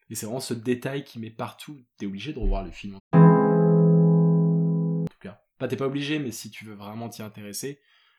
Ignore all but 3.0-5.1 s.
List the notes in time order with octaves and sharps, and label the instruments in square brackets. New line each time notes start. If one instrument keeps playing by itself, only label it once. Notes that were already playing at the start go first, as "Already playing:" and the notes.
[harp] E3 G#3 C4